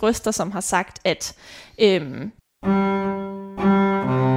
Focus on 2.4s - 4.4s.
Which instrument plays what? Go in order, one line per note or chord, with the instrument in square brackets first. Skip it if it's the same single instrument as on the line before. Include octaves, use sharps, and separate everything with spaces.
[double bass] G3
G3
C3